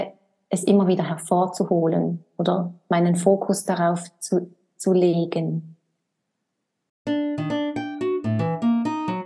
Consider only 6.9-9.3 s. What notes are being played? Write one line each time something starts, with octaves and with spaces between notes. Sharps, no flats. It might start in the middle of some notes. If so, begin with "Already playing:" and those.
D4
D#3
D4
G5
F#4
A2
E3
A#3
D#4
F#3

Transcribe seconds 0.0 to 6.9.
es immer wieder hervorzuholen oder meinen Fokus darauf zu, zu legen.